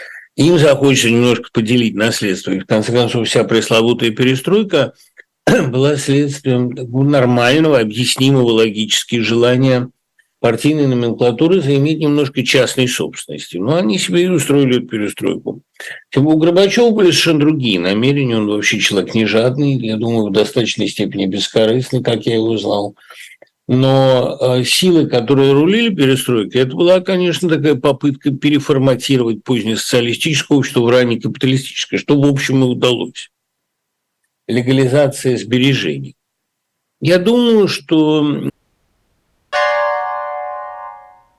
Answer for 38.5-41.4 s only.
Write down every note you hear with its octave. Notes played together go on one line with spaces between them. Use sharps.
C#5 D5 F#5 G#5 A#5 C6